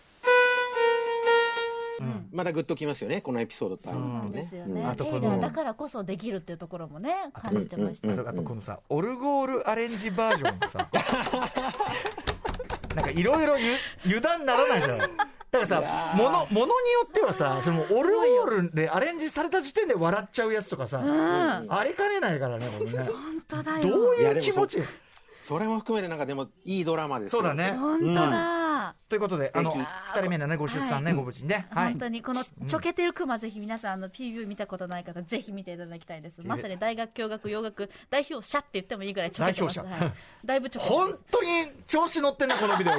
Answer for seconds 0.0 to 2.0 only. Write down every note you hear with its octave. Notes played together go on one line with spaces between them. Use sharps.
B4
A#4
A#4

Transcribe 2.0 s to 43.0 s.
またグッときますよね、このエピソードって。そうなんですよね。あとこのヘイではだからこそできるっていうところもね、感じてました。あとあとこのさ、オルゴールアレンジバージョンがさ、なんかいろいろ油断ならないじゃない。だからさ、もの、ものによってはさ、そのオルゴールでアレンジされた時点で笑っちゃうやつとかさ、ありかねないからね、これね。本当だよ。どういう気持ち？それも含めてなんかでもいいドラマですよそうだね。本当だ。ということで、あの、素二人目のね、ご出産ね、ご無事にね。はい。本当に、この、ちょけてるクマ、ぜひ皆さん、あの、PV 見たことない方、ぜひ見ていただきたいです。まさに大学、教学、洋楽、代表者って言ってもいいぐらいちょけてます。代表者はいだいぶちょけて本当に調子乗ってんな、このビデオ。